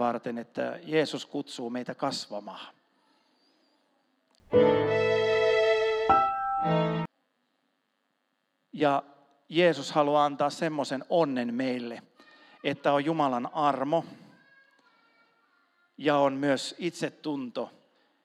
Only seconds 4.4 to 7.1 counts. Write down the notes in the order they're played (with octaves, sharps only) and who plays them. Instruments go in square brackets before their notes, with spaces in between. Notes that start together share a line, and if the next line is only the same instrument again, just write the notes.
[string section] A2 D#3 D4 [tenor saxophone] A4 [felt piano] B4
[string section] E5
[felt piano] G5 E6
[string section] E3 D#4 [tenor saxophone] A3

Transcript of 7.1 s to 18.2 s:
Ja Jeesus haluaa antaa semmoisen onnen meille, että on Jumalan armo ja on myös itsetunto,